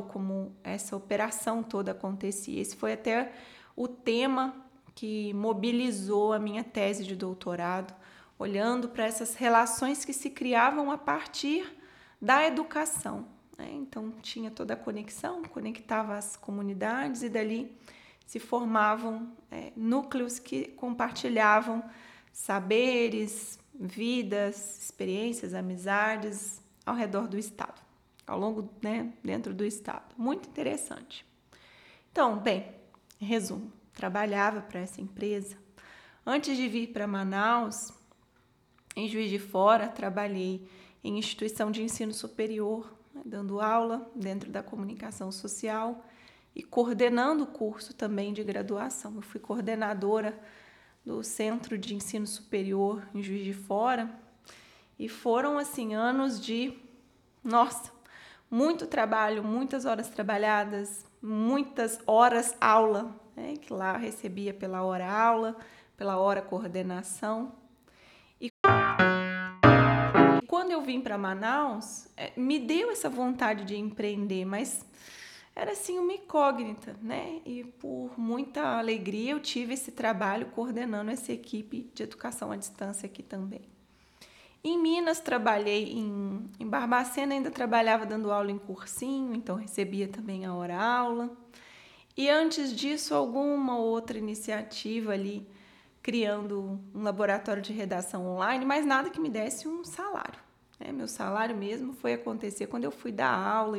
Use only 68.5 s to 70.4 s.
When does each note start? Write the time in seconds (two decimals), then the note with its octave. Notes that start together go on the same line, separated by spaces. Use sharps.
68.64 A1 G4
68.99 F#3
69.63 B1 C#3 A#3 D#4 D5
70.14 C#3 E3 G3